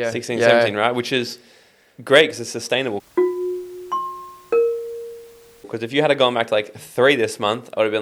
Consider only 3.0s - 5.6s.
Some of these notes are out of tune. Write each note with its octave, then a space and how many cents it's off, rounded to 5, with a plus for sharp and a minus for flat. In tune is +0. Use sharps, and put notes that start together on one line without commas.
F#4 -45
C6 +30
A#4 +0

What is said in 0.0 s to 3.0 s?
Yeah, 16, yeah. 17, right? Which is great because it's sustainable.